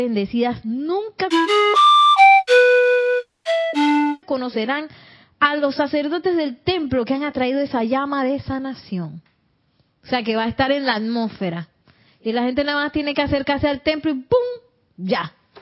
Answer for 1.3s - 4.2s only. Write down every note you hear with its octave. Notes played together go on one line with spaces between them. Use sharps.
E4
G#4
D6
G5
B4
E5
D4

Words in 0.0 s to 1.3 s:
bendecidas nunca